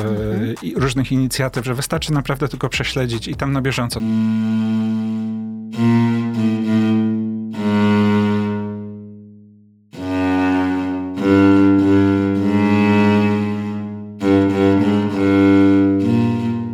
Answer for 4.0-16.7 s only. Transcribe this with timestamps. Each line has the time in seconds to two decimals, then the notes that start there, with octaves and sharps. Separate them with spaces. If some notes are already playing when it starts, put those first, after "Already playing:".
Already playing: A2
5.74 A#2
6.35 A2
6.64 A2
7.56 G#2
9.97 F#2
11.18 G2
11.79 G2
12.39 G#2
14.21 G2
14.51 G2
14.81 G#2
15.11 G2
16.02 A#2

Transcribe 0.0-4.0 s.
Mhm. i różnych inicjatyw, że wystarczy naprawdę tylko prześledzić i tam na bieżąco